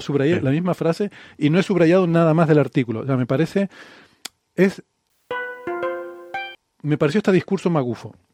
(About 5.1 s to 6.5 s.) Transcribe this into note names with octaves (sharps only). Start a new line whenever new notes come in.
B4
F4
C5
G5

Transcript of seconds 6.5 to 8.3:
me pareció este discurso magufo,